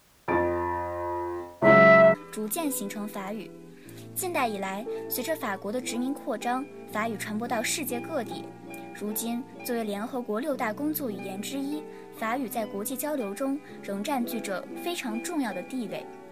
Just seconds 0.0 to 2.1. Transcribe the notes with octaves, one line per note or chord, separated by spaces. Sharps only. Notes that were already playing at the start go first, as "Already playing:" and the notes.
F2 A6 D7
C#2 F#3 E5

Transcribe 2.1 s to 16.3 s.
逐渐形成法语。近代以来，随着法国的殖民扩张，法语传播到世界各地。如今，作为联合国六大工作语言之一，法语在国际交流中仍占据着非常重要的地位。